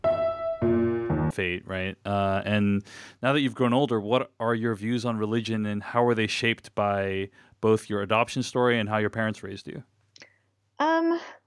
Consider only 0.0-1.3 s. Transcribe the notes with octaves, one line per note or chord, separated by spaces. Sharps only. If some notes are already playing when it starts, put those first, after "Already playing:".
E5
A#2
D#2